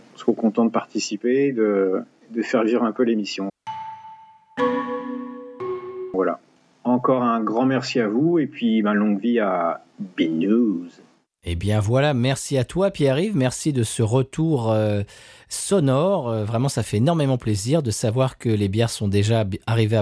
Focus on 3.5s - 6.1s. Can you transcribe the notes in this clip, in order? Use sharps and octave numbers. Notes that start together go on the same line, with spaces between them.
A5
B3 C#4 B4 B5 C#6
F#4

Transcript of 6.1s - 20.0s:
Voilà. Encore un grand merci à vous et puis ben, longue vie à B News. Eh bien voilà, merci à toi Pierre-Yves, merci de ce retour euh, sonore. Euh, vraiment, ça fait énormément plaisir de savoir que les bières sont déjà arrivées à